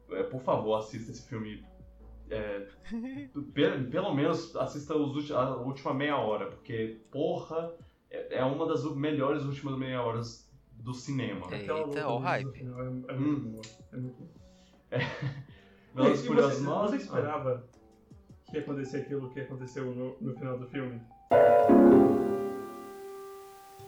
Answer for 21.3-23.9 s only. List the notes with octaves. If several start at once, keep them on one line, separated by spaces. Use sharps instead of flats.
A4 B4 C#5 D5 E5 F5
G#3 B3 C#4 F4
G4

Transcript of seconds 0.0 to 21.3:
É, por favor, assista esse filme. É, pe- pelo menos assista os ulti- a última meia hora, porque, porra, é, é uma das melhores últimas meia horas do cinema. É. Aquela Eita, luta ó o hype. no final é, é muito Hum. boa. É muito boa. Velozes E e Furiosos você, 9, você esperava que ia acontecer aquilo que aconteceu no, no final do filme?